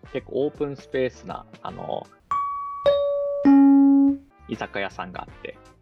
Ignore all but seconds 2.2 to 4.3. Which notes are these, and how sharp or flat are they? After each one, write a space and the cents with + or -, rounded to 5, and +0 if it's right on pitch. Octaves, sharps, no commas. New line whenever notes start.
C#6 +35
C#5 +45
C#4 -5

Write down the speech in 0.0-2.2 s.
結構オープンスペースな、あの、